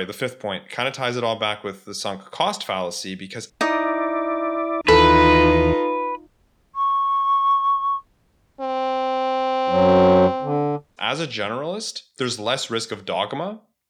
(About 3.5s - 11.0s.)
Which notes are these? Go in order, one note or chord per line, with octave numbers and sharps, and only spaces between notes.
D#4 E4 D5 D#6
D#2 E3 D#4 F4 A4 B4
C#6
C4
F#2 F#3
D3